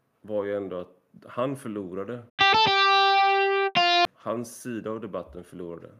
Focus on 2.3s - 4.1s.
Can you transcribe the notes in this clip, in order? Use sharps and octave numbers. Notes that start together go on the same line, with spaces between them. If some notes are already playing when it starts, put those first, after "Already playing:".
G4
A4
G4
F4